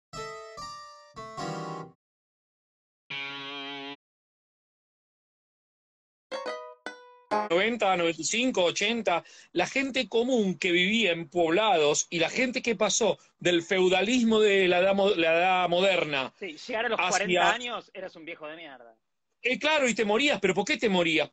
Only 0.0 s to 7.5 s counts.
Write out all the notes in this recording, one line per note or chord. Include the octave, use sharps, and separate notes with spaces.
A4 D#5 E5
D5 A#5
A3
D#3 E3 G3 C#4 F4 F#4
C#3
C5 C#5 A#5
B4 D#5 B5
B4
F3 G#3 F#4 G#4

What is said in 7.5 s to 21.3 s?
90, 95, 80. La gente común que vivía en poblados y la gente que pasó del feudalismo de la edad, la edad moderna Sí, llegar a los Hacia- 40 años eras un viejo de mierda. Eh, claro, y te morías, pero ¿por qué te morías?